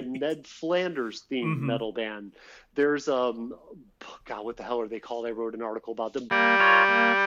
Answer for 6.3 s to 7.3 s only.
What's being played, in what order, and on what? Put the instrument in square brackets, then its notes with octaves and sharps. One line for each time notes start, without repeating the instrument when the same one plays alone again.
[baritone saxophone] G3 [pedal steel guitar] A#3
[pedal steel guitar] F4 A#4 C#5
A#3